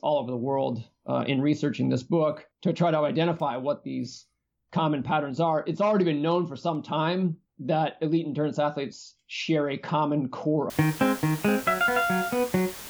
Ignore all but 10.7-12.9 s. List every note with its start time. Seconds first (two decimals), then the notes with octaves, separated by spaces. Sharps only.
10.79 D#3
11.01 G#3 C4
11.23 D#3
11.45 G#3 C4
11.67 F#3 E5
11.81 F5
11.88 B3
11.96 F5
12.10 F#3
12.32 B3
12.54 F#3